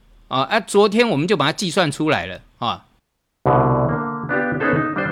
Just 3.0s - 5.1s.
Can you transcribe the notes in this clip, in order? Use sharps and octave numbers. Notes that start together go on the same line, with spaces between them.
C2 B2 D3
D3 A#3
B3 D4 F4 G4
B3 C#4 D#4 G#4 A4 C5
D#4
G3 D4 C5